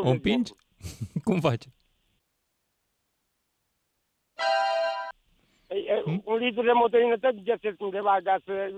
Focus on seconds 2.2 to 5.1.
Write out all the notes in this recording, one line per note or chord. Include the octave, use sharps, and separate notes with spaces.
D#5 E5 G5 B5 F6 G6